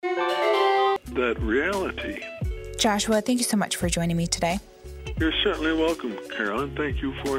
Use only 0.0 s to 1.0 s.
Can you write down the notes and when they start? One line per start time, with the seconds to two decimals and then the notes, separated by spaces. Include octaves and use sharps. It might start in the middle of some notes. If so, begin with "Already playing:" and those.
0.03 F4 F#4
0.17 C5 A5 D6
0.29 D5
0.42 G#4 E5 C7
0.53 G4 C6
0.78 D#6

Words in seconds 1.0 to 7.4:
that reality. Joshua, thank you so much for joining me today. You're certainly welcome, Carolyn. Thank you for